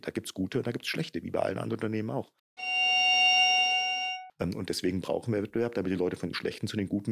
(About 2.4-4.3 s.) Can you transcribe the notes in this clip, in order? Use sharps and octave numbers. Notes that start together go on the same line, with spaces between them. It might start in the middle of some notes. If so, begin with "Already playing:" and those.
F#5 F7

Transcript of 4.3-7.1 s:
Ähm, und deswegen brauchen wir Wettbewerb, damit die Leute von den Schlechten zu den Guten